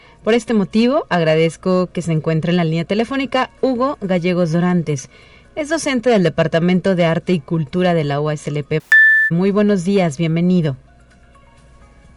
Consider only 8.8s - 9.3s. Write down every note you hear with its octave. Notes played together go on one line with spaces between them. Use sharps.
A6